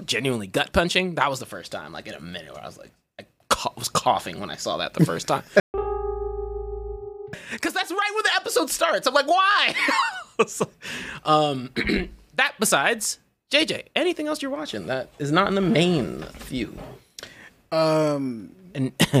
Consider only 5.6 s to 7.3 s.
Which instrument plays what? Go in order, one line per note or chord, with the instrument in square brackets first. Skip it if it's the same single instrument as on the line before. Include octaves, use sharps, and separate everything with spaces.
[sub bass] A1 [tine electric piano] G4 G#4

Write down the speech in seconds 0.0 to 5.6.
genuinely gut punching. That was the first time like in a minute where I was like. I ca- was coughing when I saw that the first time